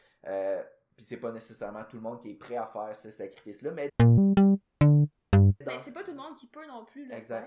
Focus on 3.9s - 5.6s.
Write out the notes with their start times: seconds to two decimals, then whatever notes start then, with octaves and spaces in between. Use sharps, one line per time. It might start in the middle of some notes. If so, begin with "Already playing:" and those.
4.00 A#2
4.18 G3
4.37 G3
4.81 D3
5.33 G2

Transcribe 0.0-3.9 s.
Euh, puis c'est pas nécessairement tout le monde qui est prêt à faire ce sacrifice-là, mais